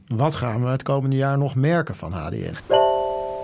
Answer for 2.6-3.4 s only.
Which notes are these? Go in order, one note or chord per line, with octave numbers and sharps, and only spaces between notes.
G4 C5 D5 E5 A5 F#7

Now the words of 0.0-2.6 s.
Wat gaan we het komende jaar nog merken van HDN?